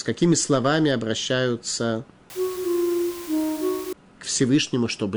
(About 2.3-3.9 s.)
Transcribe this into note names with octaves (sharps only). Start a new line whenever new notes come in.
F#4
F4
D#4
F#4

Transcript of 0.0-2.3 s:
какими словами обращаются